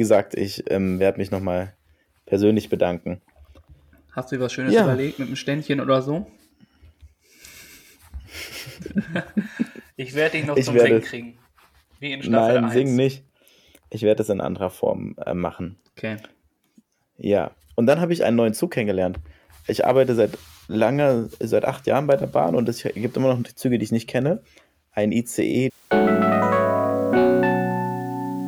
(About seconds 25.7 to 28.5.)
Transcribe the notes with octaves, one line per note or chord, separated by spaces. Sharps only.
G#2 F#3 A3 C#4 F#5
E5
E5
D#5
B4
C#5
B2 F#3 C#4 F#5
A5